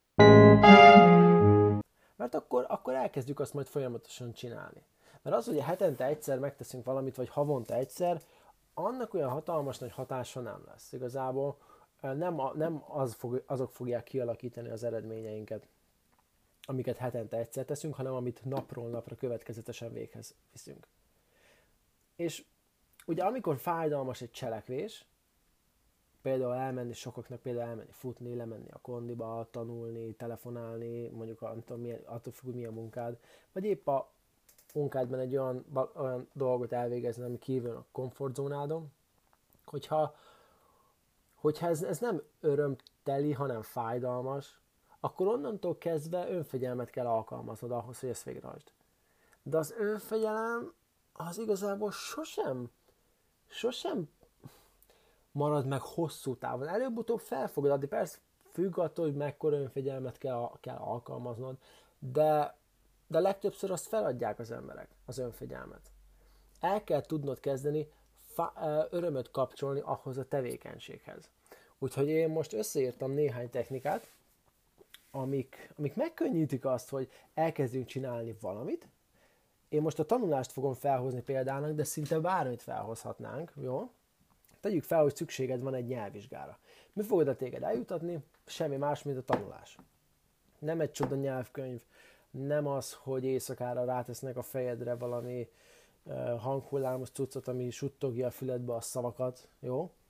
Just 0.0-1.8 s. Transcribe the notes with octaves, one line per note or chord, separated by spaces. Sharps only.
A1 G#3 B6
G3 G#4 F5
F3
G#2